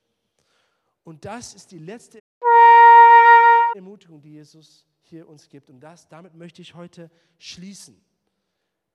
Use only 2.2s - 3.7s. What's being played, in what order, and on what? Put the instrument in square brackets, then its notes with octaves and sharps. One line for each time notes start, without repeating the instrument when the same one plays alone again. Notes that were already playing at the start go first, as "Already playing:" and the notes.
[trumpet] A#4